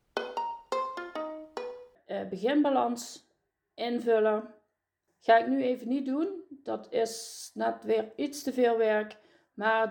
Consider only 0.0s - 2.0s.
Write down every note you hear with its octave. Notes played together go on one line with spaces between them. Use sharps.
B4
A#5
C5
F4
D#4
B4